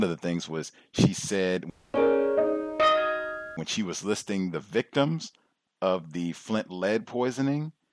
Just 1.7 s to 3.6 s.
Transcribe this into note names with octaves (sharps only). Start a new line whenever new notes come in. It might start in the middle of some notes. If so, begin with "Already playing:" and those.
C#4 G#4 A#4 C#5 D5
D#4
F#4 D#5 D#6
F6 G#6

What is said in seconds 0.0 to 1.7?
of the things was she said